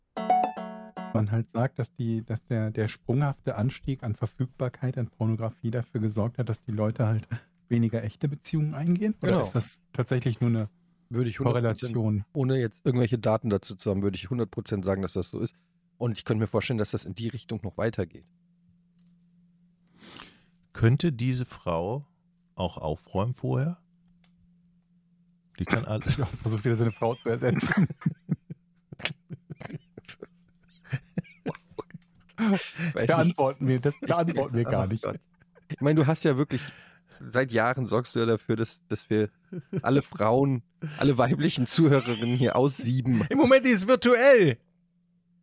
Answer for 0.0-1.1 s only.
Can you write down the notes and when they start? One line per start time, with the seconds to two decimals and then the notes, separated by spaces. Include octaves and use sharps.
0.17 F#3 A3
0.30 F#5
0.44 A5
0.57 F#3 A3
0.97 F#3 A3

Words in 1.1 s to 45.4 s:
man halt sagt, dass die, dass der, der sprunghafte Anstieg an Verfügbarkeit an Pornografie dafür gesorgt hat, dass die Leute halt weniger echte Beziehungen eingehen? Oder Genau. ist das tatsächlich nur eine Würde ich 100%, Korrelation? ohne jetzt irgendwelche Daten dazu zu haben, würde ich 100% sagen, dass das so ist. Und ich könnte mir vorstellen, dass das in die Richtung noch weitergeht. Könnte diese Frau auch aufräumen vorher? Die kann alles. Ja, versucht wieder seine Frau zu ersetzen. Beantworten wir, das beantworten wir gar Oh nicht. Ich meine, du hast ja wirklich, seit Jahren sorgst du ja dafür, dass, dass wir alle Frauen, alle weiblichen Zuhörerinnen hier aussieben. Im Moment ist es virtuell.